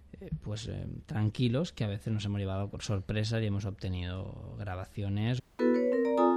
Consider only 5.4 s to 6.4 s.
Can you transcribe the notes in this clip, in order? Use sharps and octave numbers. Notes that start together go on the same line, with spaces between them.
B3 E4 F#4 A4 B4
B4 C#5
C4 A#4
D5 A#5
C4 F4 A4 G#5 A#5 D#6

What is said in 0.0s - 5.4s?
pues eh, tranquilos que a veces nos hemos llevado por sorpresa y hemos obtenido grabaciones